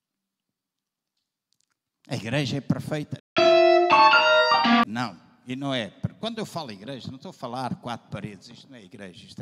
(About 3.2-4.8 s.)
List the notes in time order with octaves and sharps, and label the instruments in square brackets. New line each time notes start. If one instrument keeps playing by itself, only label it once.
[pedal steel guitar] F4 [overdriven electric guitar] E5
[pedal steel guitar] D#4 C#6 [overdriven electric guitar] A5
[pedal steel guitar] B4 D#5 F6 [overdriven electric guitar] A#5
[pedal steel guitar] G5 D6
[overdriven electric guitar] A#3 [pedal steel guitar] B3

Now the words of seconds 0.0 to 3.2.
A igreja é perfeita?